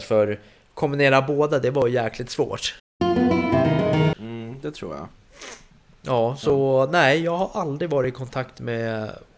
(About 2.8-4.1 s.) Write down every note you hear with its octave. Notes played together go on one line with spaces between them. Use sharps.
F4
B3
E4
C3
D#3
G#3
D#3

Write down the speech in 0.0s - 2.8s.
För kombinera båda, det var jäkligt svårt.